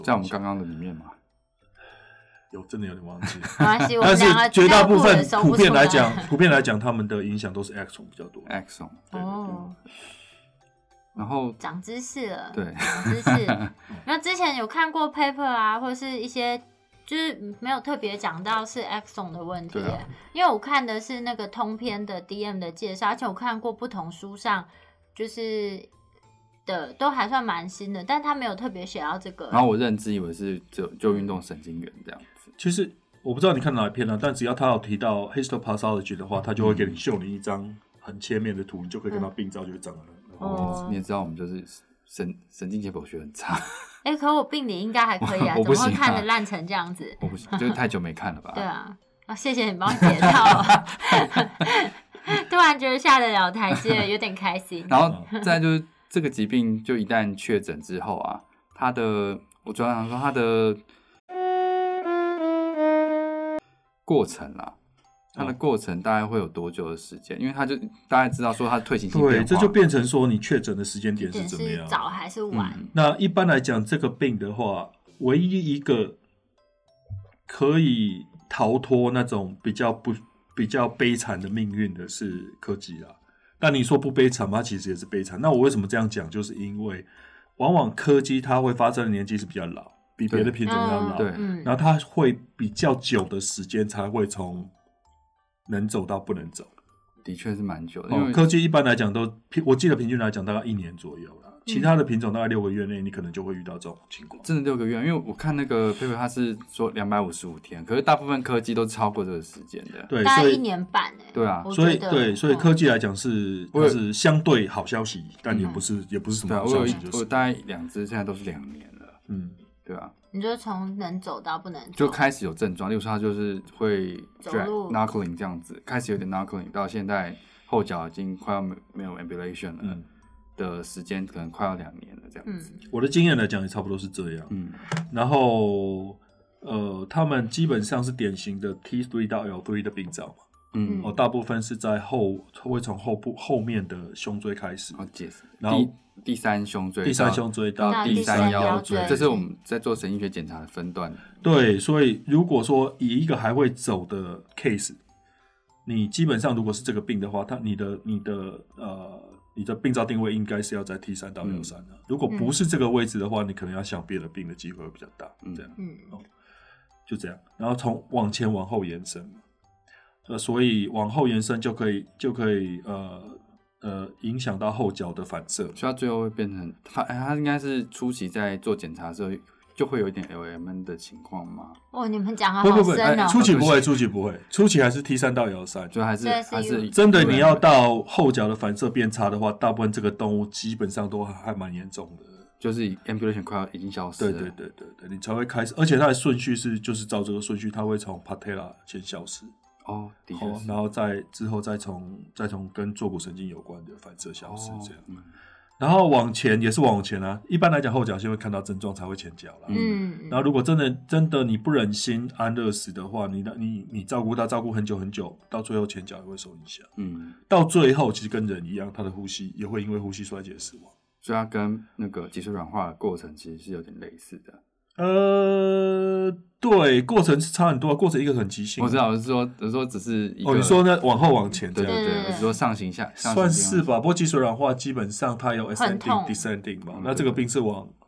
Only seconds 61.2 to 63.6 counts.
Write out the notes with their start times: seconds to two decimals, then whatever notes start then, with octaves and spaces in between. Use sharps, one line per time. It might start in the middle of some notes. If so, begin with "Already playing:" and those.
61.33 F#4
62.04 F4
62.40 E4
62.76 D#4
63.13 D#4